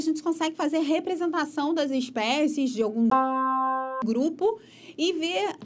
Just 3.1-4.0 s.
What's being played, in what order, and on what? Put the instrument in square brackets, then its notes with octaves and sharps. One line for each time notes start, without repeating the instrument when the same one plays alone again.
[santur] C4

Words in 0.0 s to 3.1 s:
gente consegue fazer representação das espécies de algum